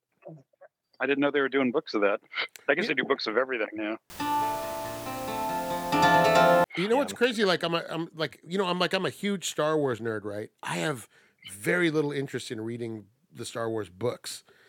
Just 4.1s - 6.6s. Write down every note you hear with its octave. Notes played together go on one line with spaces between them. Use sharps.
A#2 D4
A3
A#2
A#2
C4
A3
F3
F3
E2 D4
F3 F4
E3
A3 A4
F3 C4 F4